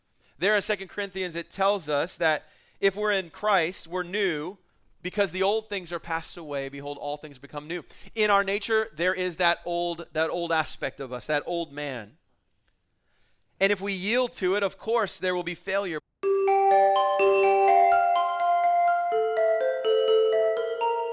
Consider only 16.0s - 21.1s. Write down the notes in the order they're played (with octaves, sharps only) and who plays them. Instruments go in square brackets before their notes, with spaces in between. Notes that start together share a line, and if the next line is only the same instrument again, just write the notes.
[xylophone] G4
G5
D5
C6
G4
G5
F5
F6
C6
F5
F5
F6
A4
E5
C5
A4
A4
E5
A#4
A#5